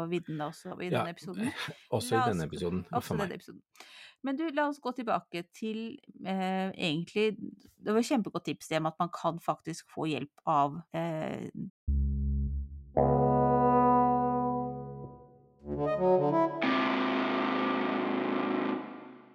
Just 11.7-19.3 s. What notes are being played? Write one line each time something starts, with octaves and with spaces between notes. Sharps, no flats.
C#2
C#2 B3
D2
D3
D#5
F#3
D3
E4
G#2 C3